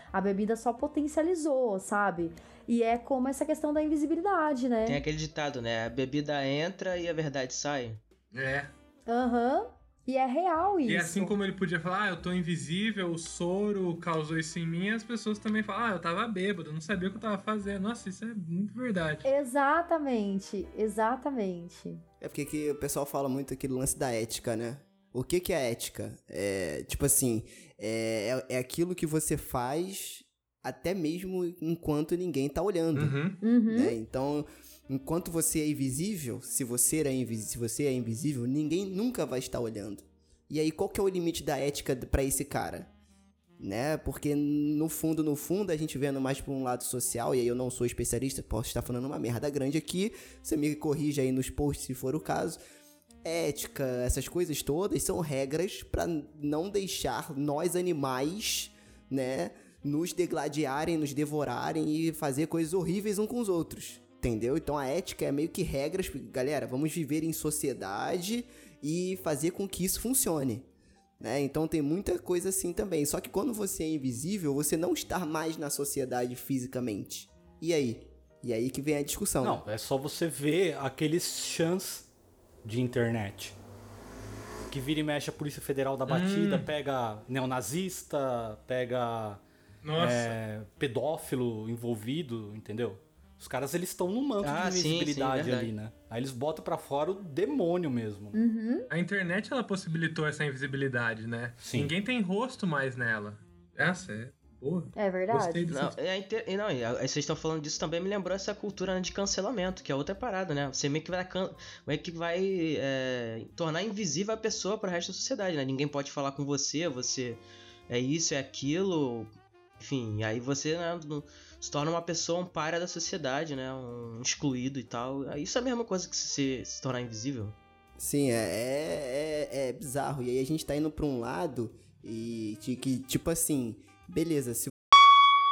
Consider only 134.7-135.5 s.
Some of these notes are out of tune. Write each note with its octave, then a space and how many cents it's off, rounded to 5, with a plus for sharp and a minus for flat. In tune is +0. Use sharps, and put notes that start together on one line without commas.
C#6 +25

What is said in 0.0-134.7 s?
A bebida só potencializou, sabe? E é como essa questão da invisibilidade, né? Tem aquele ditado, né? A bebida entra e a verdade sai. É. Aham. Uhum. E é real isso. E assim como ele podia falar, ah, eu tô invisível, o soro causou isso em mim, as pessoas também falam, ah, eu tava bêbado, não sabia o que eu tava fazendo. Nossa, isso é muito verdade. Exatamente, exatamente. É porque que o pessoal fala muito aqui do lance da ética, né? O que, que é ética? É, tipo assim, é, é, é aquilo que você faz até mesmo enquanto ninguém tá olhando. Uhum. Uhum. Né? Então, Enquanto você é invisível, se você é, invisível, se você é invisível, ninguém nunca vai estar olhando. E aí, qual que é o limite da ética para esse cara? Né? Porque no fundo, no fundo, a gente vendo mais por um lado social, e aí eu não sou especialista, posso estar falando uma merda grande aqui, você me corrija aí nos posts se for o caso. Ética, essas coisas todas são regras para não deixar nós animais, né, nos degladiarem, nos devorarem e fazer coisas horríveis uns com os outros. Entendeu? Então a ética é meio que regras, galera, vamos viver em sociedade e fazer com que isso funcione. Né? Então tem muita coisa assim também. Só que quando você é invisível, você não está mais na sociedade fisicamente. E aí? E aí que vem a discussão. Não, né? é só você ver aqueles chans de internet. Que vira e mexe a Polícia Federal da Batida, hum. pega neonazista, pega é, pedófilo envolvido, entendeu? Os caras eles estão no manto ah, de invisibilidade sim, sim, ali, né? Aí eles botam para fora o demônio mesmo. Uhum. A internet ela possibilitou essa invisibilidade, né? Sim. Ninguém tem rosto mais nela. Essa é boa. É verdade. Não, é inter... não, vocês estão falando disso também me lembrou essa cultura de cancelamento, que é outra parada, né? Você meio que vai, can... meio que vai é... tornar invisível a pessoa para o resto da sociedade, né? Ninguém pode falar com você, você é isso, é aquilo Enfim, aí você né, no- se torna uma pessoa, um para da sociedade, né? Um excluído e tal. Aí Isso é a mesma coisa que se, se tornar invisível. Sim, é, é, é, é bizarro. E aí a gente tá indo pra um lado e que, tipo assim, beleza, se